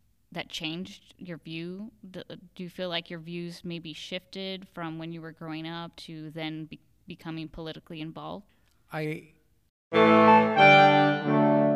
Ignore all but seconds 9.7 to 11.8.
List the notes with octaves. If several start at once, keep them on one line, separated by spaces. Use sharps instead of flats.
A2 E3 A3
A5
D3 G3 D4 G5
D3 F#3 A3 D4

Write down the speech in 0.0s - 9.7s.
that changed your view? Do you feel like your views maybe shifted from when you were growing up to then be- becoming politically involved? I